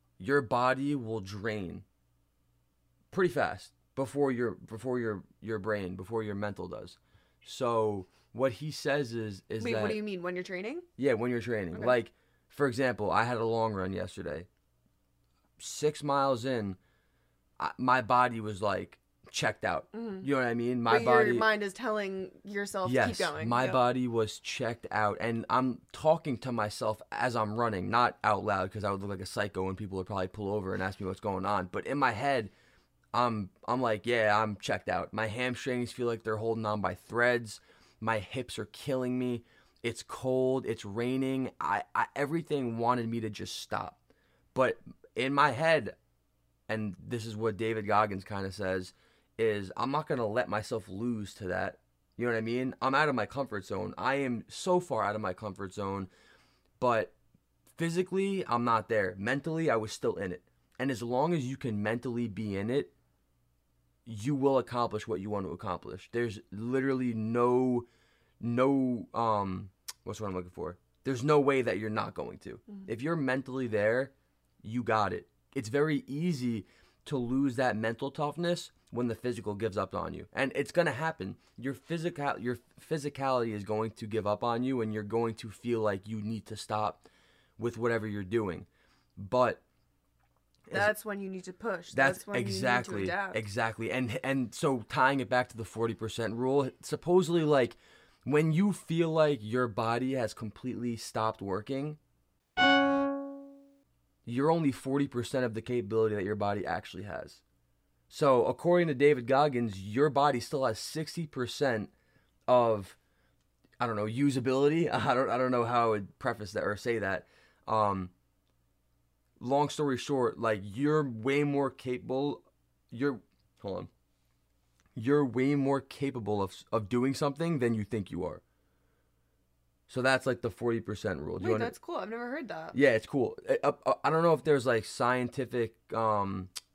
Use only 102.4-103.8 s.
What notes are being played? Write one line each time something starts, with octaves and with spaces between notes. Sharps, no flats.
C#4 F#5